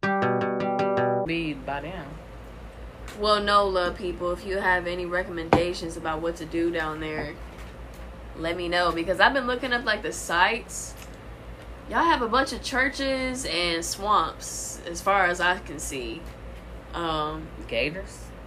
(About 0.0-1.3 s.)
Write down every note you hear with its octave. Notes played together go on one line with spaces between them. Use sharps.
G3 G4
B2
B2
G3
G3
B2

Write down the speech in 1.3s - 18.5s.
be by then? Well, NOLA people, if you have any recommendations about what to do down there, let me know because I've been looking up like the sites. Y'all have a bunch of churches and swamps, as far as I can see. Um, Gators.